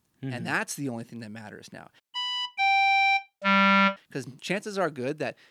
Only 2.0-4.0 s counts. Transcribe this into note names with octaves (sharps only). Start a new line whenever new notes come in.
B5
G5
G3